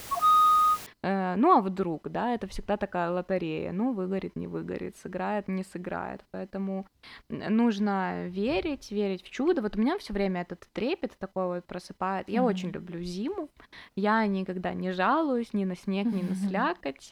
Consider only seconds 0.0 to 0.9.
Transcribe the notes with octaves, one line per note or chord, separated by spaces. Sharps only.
C#6
F5
D#6